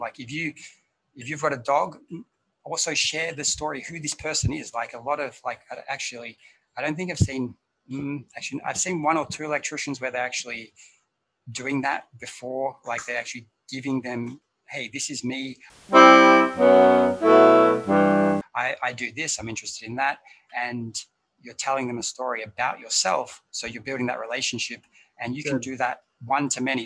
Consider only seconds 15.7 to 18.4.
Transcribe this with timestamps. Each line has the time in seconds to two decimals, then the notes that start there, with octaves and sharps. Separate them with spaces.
15.92 G3 C4 E4 G4
16.57 F#2 F#3 B3
17.22 B2 F#3 A3 E4
17.87 G2 E3 G3